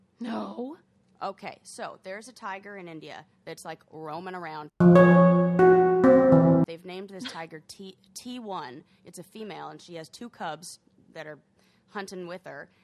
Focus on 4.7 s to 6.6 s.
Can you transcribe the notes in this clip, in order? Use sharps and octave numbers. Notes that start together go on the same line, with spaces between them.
F3
C#5
F#4
C4
E3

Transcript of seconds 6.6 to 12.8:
They've named this tiger T T1. It's a female, and she has two cubs that are hunting with her.